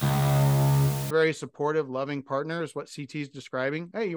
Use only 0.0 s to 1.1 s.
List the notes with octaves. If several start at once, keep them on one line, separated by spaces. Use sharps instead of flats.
C#2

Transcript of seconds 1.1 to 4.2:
very supportive, loving partner, is what CT is describing. Hey, you